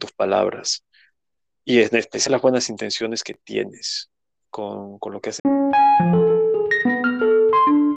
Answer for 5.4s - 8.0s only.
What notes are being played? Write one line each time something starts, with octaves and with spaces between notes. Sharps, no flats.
C#4
G#5
F3
A4
A4
G#4
A#6
B3
F6
A4
C6
D4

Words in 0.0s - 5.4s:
tus palabras. Y en especial las buenas intenciones que tienes con, lo que has